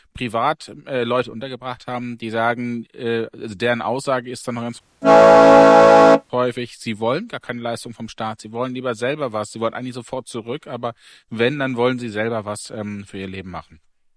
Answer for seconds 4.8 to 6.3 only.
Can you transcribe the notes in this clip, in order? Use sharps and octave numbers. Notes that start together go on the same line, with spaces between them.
E3 A3 C#4